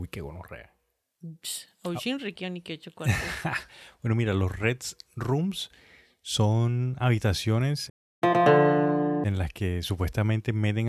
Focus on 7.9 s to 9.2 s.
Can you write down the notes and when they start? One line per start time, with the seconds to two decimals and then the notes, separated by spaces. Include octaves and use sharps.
8.23 F3
8.35 F3
8.46 D3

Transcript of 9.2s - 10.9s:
en las que supuestamente meten